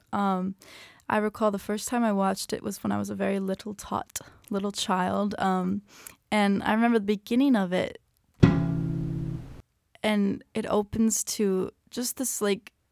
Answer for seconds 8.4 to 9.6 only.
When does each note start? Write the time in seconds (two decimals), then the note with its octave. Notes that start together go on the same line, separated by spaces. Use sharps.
8.43 D2 C3 E3 C#4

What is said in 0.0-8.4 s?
Um, I recall the first time I watched it was when I was a very little tot little child. Um, and I remember the beginning of it